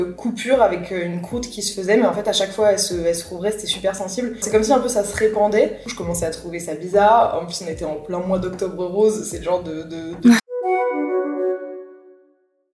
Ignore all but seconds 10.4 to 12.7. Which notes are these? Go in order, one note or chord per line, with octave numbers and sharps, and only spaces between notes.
B4
F#4 F#5
B4
D4
F#4 C#5
D4
F#4 C#5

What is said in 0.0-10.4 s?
coupure avec une croûte qui se faisait, mais en fait à chaque fois elle se, elle se rouvrait, c'était super sensible. C'est comme si un peu ça se répandait. Je commençais à trouver ça bizarre. En plus on était en plein mois d'octobre rose, c'est le genre de, de, de